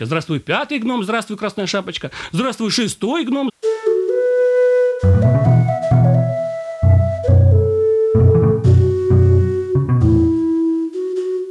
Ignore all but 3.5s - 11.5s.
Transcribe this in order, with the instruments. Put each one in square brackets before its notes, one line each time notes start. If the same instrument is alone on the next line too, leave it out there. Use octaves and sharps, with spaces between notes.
[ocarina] A4
F#4
B4
[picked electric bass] F#2 [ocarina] B4
[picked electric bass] A2
[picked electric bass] B2 [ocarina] E5
[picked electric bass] C#3
[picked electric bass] B2 E3 [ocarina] F#5
[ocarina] E5
E5
[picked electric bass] B2 E3 [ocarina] F#5
[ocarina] C#5
E5
[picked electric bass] F#2 B2
[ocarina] B4
[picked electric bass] F#2 B2 [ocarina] C#5
[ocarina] A4
[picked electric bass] A2
F#2 B2
E3
A2 C#3
[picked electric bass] F#2 B2 [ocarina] F#4
[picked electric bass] F#2 B2
C#3
B2
[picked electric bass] E2 A2 [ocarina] E4
[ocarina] F#4
F#4